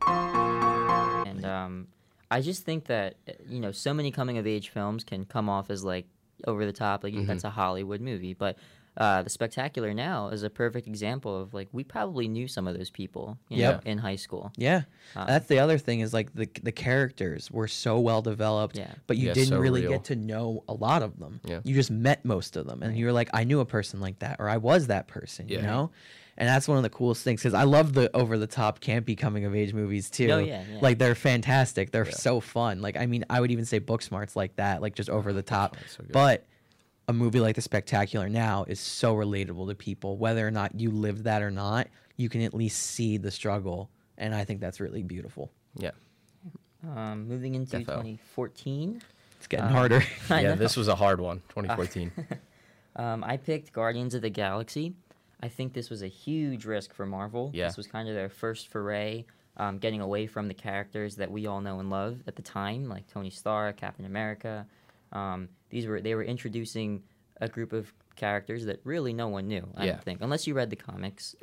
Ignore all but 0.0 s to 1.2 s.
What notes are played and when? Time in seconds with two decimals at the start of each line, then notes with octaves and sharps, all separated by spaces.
0.02 C#6
0.07 F3 C6
0.34 A#2 C#6
0.61 A#2 C#6
0.89 F3 C6